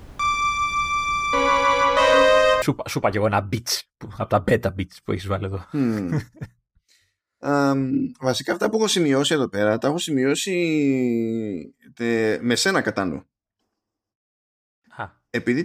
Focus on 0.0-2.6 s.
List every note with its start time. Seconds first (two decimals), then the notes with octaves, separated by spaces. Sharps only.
0.19 D6
1.33 C#4 B4
1.97 C5 D#5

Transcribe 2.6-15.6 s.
σου, σου είπα και εγώ ένα beach, που, από τα beta beats που έχεις βάλει εδώ. Hmm. um, βασικά αυτά που έχω σημειώσει εδώ πέρα, τα έχω σημειώσει τε, με σένα κατά νου. επειδή